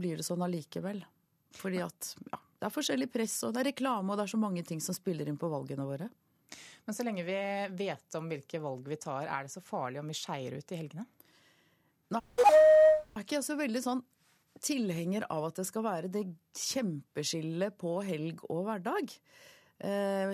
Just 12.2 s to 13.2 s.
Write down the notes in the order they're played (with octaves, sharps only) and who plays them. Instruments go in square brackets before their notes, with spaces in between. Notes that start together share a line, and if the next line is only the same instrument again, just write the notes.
[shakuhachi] B4
G#5
D#5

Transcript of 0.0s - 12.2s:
blir det sånn allikevel. Fordi at ja, det er forskjellig press, og det er reklame, og det er så mange ting som spiller inn på valgene våre. Men så lenge vi vet om hvilke valg vi tar, er det så farlig om vi skeier ut i helgene? Nå